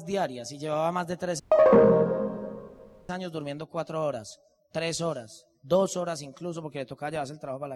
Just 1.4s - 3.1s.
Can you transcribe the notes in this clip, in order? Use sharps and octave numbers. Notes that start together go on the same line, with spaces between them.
D#5
C#5
C5
C3 F3 G#3 A#4